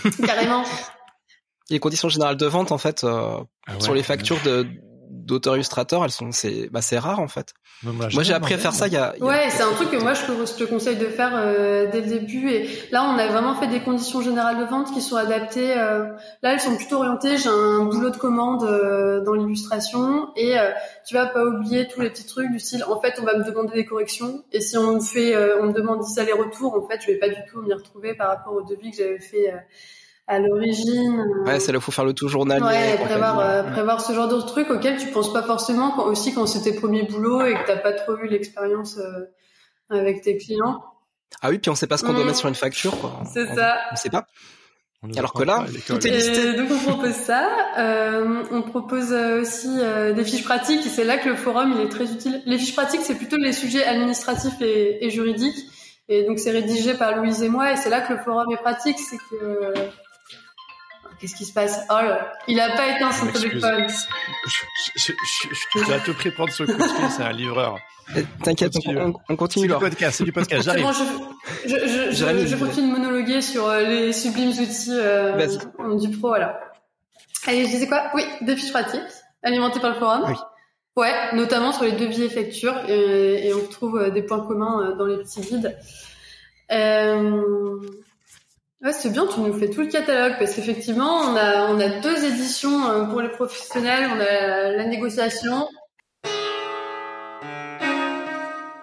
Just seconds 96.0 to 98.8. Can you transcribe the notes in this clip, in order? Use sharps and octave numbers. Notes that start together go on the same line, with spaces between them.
A2 A3 G#4
D3
C#4 D#4 F4
D#4